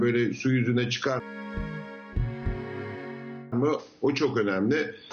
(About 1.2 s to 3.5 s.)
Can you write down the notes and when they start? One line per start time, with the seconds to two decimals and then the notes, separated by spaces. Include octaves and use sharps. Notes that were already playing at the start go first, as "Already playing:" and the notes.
Already playing: G#3 C#4 A#4 C#5
1.57 D#3
2.16 A#2 C#3 A#3 F#4
2.46 G#2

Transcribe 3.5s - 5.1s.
mı o çok önemli.